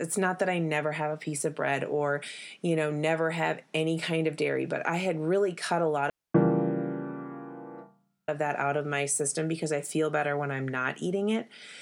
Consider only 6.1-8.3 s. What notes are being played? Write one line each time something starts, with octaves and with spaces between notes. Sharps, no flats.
C#3 E3 F3 G3 A#3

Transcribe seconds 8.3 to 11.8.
of that out of my system because I feel better when I'm not eating it.